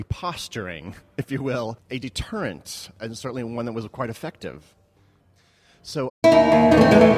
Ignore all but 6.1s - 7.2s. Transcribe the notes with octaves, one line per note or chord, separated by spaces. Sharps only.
E4
D#2 D#4
D#2
E2 D#4
A3
C4
E2 G#3
A3